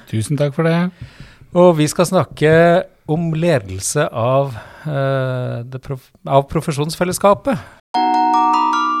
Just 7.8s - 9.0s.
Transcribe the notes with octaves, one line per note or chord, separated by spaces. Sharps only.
B3 D#4 F#4 F#5 A#5
F#5 A#5
A#5 D6
B5 D#6
D6 F6